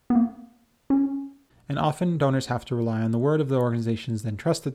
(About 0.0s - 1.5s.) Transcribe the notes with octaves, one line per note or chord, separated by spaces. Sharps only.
B3
A#3
C#4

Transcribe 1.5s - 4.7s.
and often donors have to rely on the word of the organizations and trust that